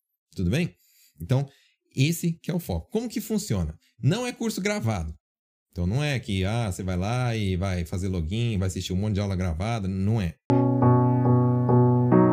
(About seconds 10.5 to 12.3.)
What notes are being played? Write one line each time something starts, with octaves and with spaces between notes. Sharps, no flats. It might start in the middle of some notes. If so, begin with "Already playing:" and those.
Already playing: B2 C#4
B2
B2
B2
F#3 D#4